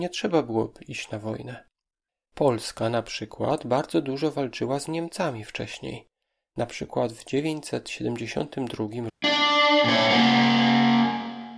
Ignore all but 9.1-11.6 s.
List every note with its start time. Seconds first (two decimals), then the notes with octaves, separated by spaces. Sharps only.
9.24 D4
9.84 A#2 C#5
10.10 A#3 F#4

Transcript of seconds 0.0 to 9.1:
nie trzeba było iść na wojnę. Polska na przykład bardzo dużo walczyła z Niemcami wcześniej. Na przykład w 972